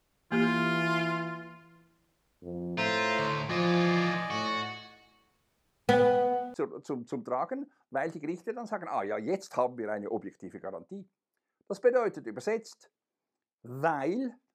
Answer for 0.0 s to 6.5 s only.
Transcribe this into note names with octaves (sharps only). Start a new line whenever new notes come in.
E3 A#3 F4 G4
F2
A2 F4 C5 E5 A#5
D2
E3 F3 F4 D5 D#5 G#5
A2 F#4
B3